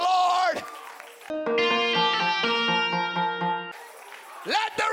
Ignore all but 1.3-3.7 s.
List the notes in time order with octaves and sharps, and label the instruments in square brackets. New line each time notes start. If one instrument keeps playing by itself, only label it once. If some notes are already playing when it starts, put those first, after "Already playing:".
Already playing: [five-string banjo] D#4
A#3
[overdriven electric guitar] F4
[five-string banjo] A#3
[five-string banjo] F3 [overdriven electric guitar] G4
[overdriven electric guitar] A4
[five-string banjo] F3 [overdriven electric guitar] G4
[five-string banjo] A#3 [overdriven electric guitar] A#4
[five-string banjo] F3
F3
F3
F3